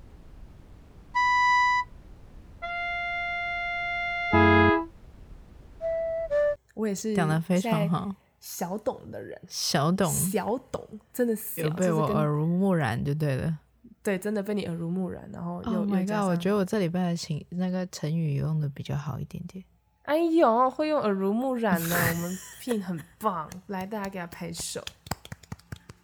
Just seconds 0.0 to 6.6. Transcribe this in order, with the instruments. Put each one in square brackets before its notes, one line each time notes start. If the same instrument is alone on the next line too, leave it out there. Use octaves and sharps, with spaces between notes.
[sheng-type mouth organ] B5
[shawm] F5
[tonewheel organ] F#2 A3 [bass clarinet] E4 [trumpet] G#4
[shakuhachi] E5
D5